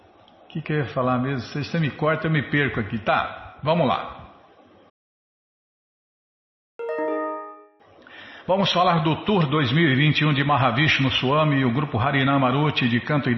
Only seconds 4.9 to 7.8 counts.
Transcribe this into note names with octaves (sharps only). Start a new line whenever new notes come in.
A#4
D#5
D#4
G#4